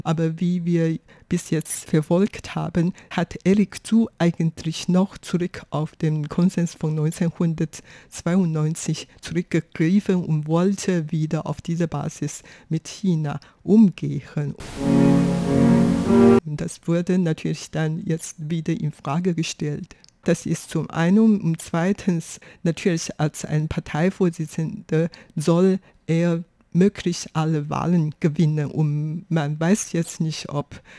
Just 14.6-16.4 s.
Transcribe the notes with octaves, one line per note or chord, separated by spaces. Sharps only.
C#3 F3 A#3 C#4
F#2 C#3 F3 A#3
A#2 G3 A#3